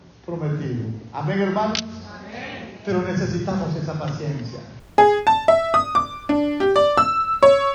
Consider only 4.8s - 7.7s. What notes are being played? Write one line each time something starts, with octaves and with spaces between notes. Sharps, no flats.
G#4
A5
E5
D#6
D6
D4
G4
D5
E6
C#5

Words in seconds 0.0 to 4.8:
prometido. Amén, hermanos. Pero necesitamos esa paciencia.